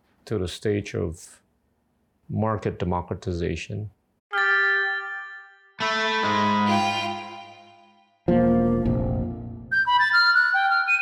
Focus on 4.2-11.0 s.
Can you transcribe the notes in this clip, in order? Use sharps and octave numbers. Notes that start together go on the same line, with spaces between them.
G4 F6 A6
A3 A4 B5
G#2 G#3
F4 G5
E1 F3 A#3
F1 A#1 F3
G6
B5
A6
F6
F#6
G5
F6
D#7